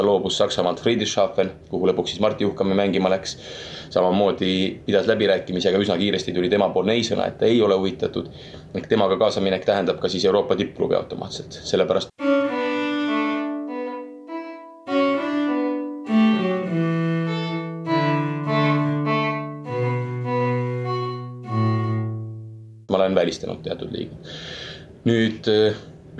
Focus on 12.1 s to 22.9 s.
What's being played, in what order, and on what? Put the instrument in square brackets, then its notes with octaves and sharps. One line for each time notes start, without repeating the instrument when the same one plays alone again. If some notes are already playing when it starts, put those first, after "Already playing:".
[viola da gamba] C#4 [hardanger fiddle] D4
[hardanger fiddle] B3 [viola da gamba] D4
[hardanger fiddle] A3
B3
E4
[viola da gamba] C#4 [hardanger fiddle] F#4
[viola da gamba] D4 [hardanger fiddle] E4
[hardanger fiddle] B3
[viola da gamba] A3 [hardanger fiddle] G4
[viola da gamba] F#3
E3
[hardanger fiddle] A4
[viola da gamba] D3 [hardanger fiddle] E4
[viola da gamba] D3 [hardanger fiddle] A3
[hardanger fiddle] A3
[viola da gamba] B2 [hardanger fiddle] B3
[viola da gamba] B2 [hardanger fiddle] B3
[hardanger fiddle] F#4
[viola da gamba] A2 [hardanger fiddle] F#4